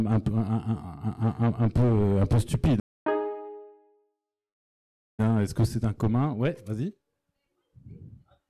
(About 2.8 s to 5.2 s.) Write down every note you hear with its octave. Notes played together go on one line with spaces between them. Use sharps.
D#4 G#4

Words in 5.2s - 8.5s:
Hein. Est-ce que c'est un commun? Ouais, vas-y.